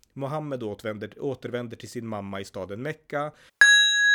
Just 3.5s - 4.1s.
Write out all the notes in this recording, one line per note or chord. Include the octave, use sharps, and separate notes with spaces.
G#6